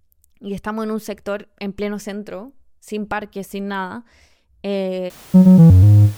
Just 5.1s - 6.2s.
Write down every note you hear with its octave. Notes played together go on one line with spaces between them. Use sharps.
F#3
F#3
E3
F#2
G#2